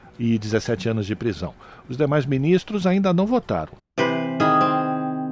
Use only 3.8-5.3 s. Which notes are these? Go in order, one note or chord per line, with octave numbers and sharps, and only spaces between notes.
C3 E3 B4 C5
D#3 E4 G#4
C4